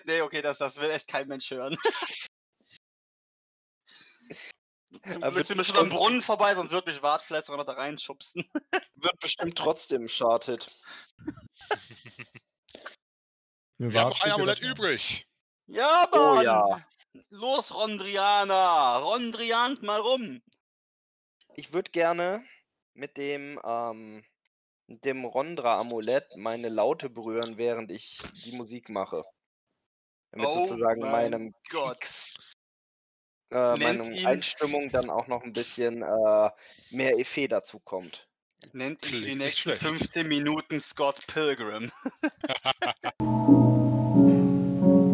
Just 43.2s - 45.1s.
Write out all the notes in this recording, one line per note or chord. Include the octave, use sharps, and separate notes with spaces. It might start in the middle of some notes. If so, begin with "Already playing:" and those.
Already playing: B2 A3 D#4
B2 A3 D#4
C#3 F#3 C#4
C#3 F#3 C#4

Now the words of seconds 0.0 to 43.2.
Nee, okay, das, das will echt kein Mensch hören. Zum Glück wird sind wir schon am Brunnen vorbei, sonst wird mich Wartfleiß noch da reinschubsen. Wird bestimmt trotzdem charted. Mir Wir haben noch ein Amulett übrig. Ja, Oh Mann! ja. Los, Rondriana! Rondriant mal rum! Ich würde gerne mit dem, ähm, mit dem Rondra-Amulett meine Laute berühren, während ich die Musik mache. Damit Oh sozusagen mein meinem Gott. Kriegs, äh, ihn- Einstimmung dann auch noch ein bisschen äh, mehr Effet dazu kommt. Nennt ihn für die nächsten schlecht. 15 Minuten Scott Pilgrim.